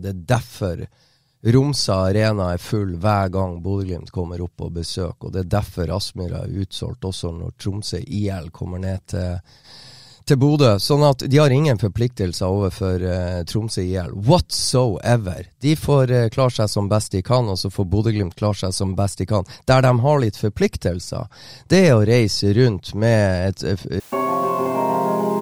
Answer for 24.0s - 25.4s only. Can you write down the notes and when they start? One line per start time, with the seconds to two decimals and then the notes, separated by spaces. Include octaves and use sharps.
24.12 C3 C#5
24.28 F3
24.43 C3 C5
24.58 C3
24.66 C5
24.74 G#3 A#4
24.89 F3
25.05 G#3
25.20 G#3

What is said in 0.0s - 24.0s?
Det er derfor Romsa Arena er full hver gang Bodø-Glimt kommer opp på besøk, og det er derfor Aspmyra er utsolgt også når Tromsø IL kommer ned til til Bodø. Sånn at de har ingen forpliktelser overfor uh, Tromsø IL whatsoever. De får uh, klare seg som best de kan, og så får Bodø-Glimt klare seg som best de kan. Der de har litt forpliktelser, det er å reise rundt med et uh,